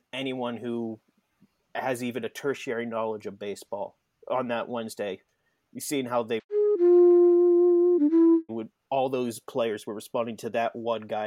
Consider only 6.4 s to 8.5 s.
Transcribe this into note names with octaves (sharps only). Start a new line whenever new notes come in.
G#4
F4
D4
E4